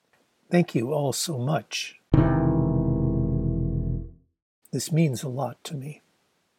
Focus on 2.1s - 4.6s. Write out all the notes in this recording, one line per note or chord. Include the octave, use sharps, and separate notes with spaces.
E1 C3 D#3 E3